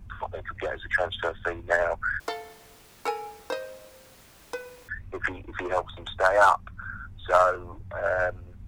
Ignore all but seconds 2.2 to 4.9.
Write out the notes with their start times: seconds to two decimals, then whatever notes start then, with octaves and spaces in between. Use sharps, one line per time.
2.28 A4 F5
3.05 A4 A#4 G#5
3.50 C5 D#5
4.53 B4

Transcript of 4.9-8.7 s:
if he, if he helps them stay up. So um,